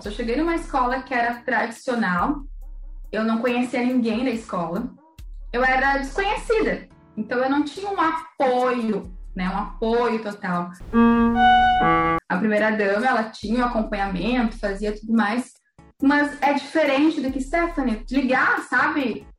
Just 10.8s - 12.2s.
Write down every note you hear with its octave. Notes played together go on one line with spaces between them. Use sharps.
A#3
F#5
E3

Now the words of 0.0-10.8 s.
Eu cheguei numa escola que era tradicional. Eu não conhecia ninguém da escola. Eu era desconhecida. Então eu não tinha um apoio, né? Um apoio total.